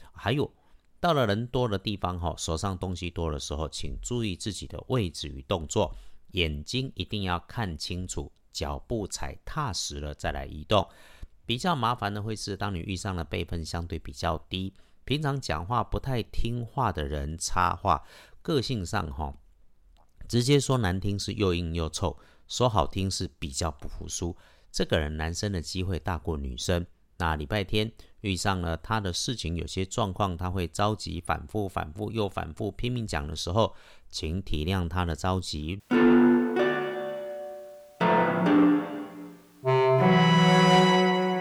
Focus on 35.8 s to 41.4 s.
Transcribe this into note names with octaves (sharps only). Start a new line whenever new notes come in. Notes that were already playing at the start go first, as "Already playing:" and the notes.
B3 F4 A4
F#4 D5
A2 F3 A4 B4 E5 A#5
D4 G4 G#4
C3
E3 F#3 B5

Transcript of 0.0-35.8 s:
还有，到了人多的地方哈，手上东西多的时候，请注意自己的位置与动作，眼睛一定要看清楚，脚步踩踏实了再来移动。比较麻烦的会是，当你遇上了辈分相对比较低、平常讲话不太听话的人插话，个性上哈，直接说难听是又硬又臭，说好听是比较不服输。这个人男生的机会大过女生。那礼拜天遇上了他的事情，有些状况他会着急，反复、反复又反复，拼命讲的时候，请体谅他的着急。